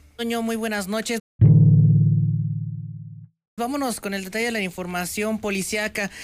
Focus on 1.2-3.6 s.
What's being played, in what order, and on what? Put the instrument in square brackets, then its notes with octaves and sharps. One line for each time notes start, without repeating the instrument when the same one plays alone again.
[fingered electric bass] A2 D3 E3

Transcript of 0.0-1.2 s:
Toño, muy buenas noches.